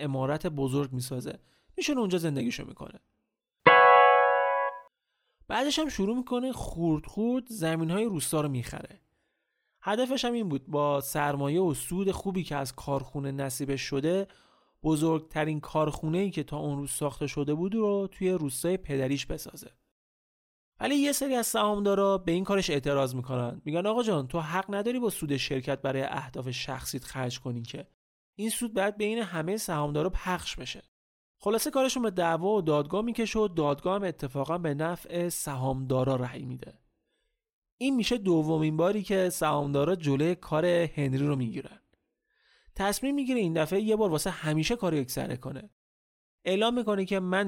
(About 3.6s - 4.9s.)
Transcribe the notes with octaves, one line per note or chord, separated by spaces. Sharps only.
B4 C#5 E5 F#5 G#5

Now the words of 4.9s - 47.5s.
بعدش هم شروع می‌کنه خورد خورد زمین های روستا رو می‌خره. هدفش هم این بود با سرمایه و سود خوبی که از کارخونه نصیبش شده بزرگترین کارخونه ای که تا اون روز ساخته شده بود رو توی روستای پدریش بسازه. ولی یه سری از سهامدارا به این کارش اعتراض می‌کنن. میگن آقا جان تو حق نداری با سود شرکت برای اهداف شخصیت خرج کنی که. این سود باید بین همه سهامدارا پخش بشه. خلاصه کارشون به دعوا و دادگاه می‌کشه و دادگاه هم اتفاقا به نفع سهامدارا رأی میده. این میشه دومین باری که سهامدارا جلوی کار هنری رو می‌گیرن. تصمیم می‌گیره این دفعه یه بار واسه همیشه کار یکسره کنه. اعلام می‌کنه که من